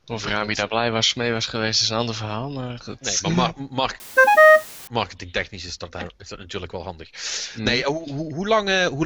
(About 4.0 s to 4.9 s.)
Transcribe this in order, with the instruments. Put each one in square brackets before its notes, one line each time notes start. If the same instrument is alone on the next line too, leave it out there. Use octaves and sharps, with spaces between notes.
[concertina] C5
G#5
D#5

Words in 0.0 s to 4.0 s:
Of Rami daar blij was, mee was geweest, is een ander verhaal. Maar goed. Nee, maar mar mar